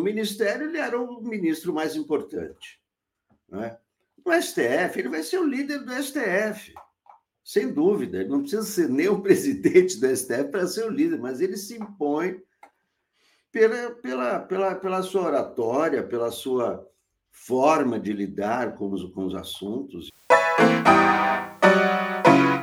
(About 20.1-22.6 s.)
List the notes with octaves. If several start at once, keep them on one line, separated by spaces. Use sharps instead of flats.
B4 C#5 E5 G#5 A6
E3 A3 A#3 C4
E2 G#2 G3 E4 G5 D#6
F#3 G3 F#4 D5 D#5
C#3 F#3 C#4 E4 F4 B4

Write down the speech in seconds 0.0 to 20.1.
No ministério ele era o ministro mais importante, né? No STF ele vai ser o líder do STF. Sem dúvida, ele não precisa ser nem o presidente do STF para ser o líder, mas ele se impõe pela, pela, pela, pela sua oratória, pela sua forma de lidar com os, com os assuntos,